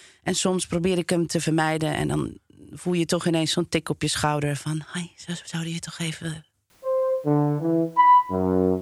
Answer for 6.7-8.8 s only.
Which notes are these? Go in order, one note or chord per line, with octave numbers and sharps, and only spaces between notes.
C5
D3
E3
B5
F#2